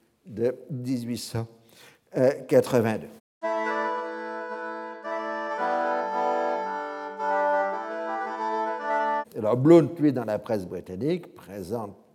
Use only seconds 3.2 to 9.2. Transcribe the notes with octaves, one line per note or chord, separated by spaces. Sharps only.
A3 E4 E5
E5
B4
D5
B4
A3 E4
A3 E4
A3 E4 D5
E5
D5
A4
G3 B3 E4 B4
A4
G3 B3 E4
G3 D4
G3 D4 A4
G4
G4
A3 E4 A4
B4
G4
B4
A3 E4 A4
A4
A4
B4
A3 D4 D5
E5
D5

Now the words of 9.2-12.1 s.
Alors, Blount, lui, dans la presse britannique, présente